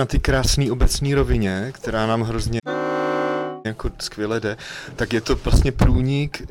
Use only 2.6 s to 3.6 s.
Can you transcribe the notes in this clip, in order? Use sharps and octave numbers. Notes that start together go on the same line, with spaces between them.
D#3 C4 D4 F#4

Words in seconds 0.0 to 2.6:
na ty krásné obecní rovině, která nám hrozně